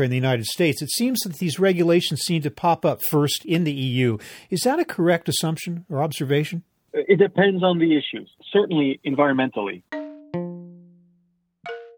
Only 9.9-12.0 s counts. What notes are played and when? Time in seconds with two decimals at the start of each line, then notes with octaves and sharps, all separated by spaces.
9.92 D4 D#5
10.34 F3
11.66 A#4 F5